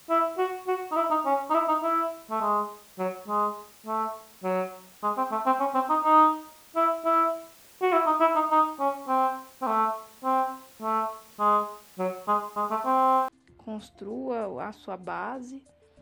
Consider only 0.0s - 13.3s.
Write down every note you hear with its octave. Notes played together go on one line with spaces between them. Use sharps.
E4
F#4
F#4
D#4
E4
D#4
C#4
D#4
E4
D#4
E4
A3
G#3
F#3
G#3
A3
F#3
G#3
C4
A3
C4
C#4
C4
D#4
D#4
E4
E4
F#4
E4
D#4
E4
D#4
D#4
C#4
C4
C4
A3
C4
A3
G#3
F#3
G#3
G#3
A3
C4